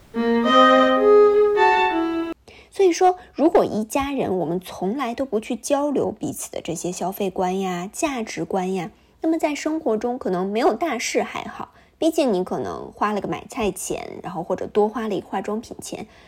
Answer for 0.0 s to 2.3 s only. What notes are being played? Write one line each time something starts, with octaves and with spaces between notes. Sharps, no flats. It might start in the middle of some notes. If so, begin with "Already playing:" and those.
A#3
C4 D#5
G#4
F#4 A5
E4